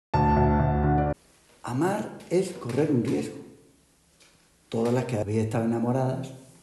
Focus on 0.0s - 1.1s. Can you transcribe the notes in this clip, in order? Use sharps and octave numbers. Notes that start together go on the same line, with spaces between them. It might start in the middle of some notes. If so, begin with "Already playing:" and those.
D2 A5
D2
D2
D3
D5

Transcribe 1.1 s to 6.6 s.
amar es correr un riesgo. Todas las que habéis estado enamoradas,